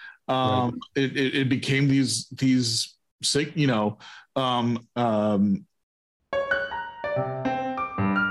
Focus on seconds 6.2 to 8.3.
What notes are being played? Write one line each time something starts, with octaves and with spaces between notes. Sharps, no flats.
C#5
F#6
A#5
D5
C3
C4
D6
G2
F6